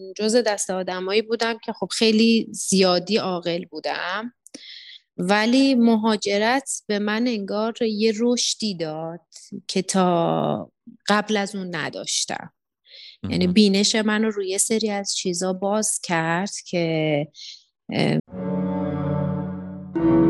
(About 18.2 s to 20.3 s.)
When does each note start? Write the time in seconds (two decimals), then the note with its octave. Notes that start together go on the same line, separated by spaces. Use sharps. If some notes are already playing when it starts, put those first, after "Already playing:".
18.30 F#2 D3
19.96 B1 C#3 E3 E4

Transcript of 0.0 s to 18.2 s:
جز دست آدمایی بودم که خب خیلی زیادی عاقل بودم. ولی مهاجرت به من انگار یه رشدی داد که تا قبل از اون نداشتم. یعنی بینش منو روی سری از چیزا باز کرد که